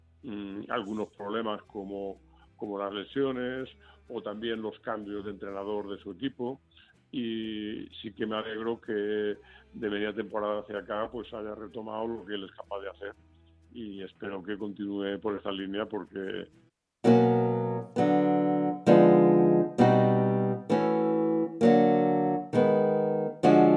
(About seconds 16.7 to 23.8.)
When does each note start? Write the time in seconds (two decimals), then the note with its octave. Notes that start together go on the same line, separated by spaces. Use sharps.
17.04 B2 F#3 A#3 C#4 F#4
17.96 D3 F#3 B3
18.86 D3 F3 G#3 B3 D#4
19.78 B2 G3 C4 D#4 F#4
20.70 E3 A3 C#4 F#4
21.61 D3 F#3 A#3
22.53 D#3 G#3 B3
23.43 D3 F3 G#3 C#4 F#4